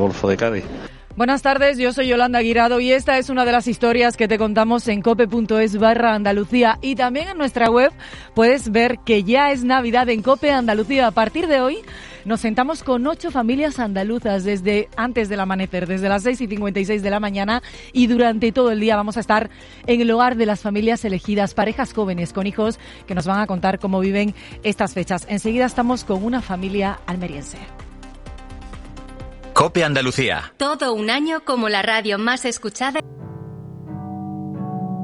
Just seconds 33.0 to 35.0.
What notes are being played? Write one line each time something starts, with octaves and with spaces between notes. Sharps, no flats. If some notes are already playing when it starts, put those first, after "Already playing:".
Already playing: D2 C3
A1 G2 E3 A3
G2 D3 G3 B3 D#4
B2 F#3 A3 C#4 F#4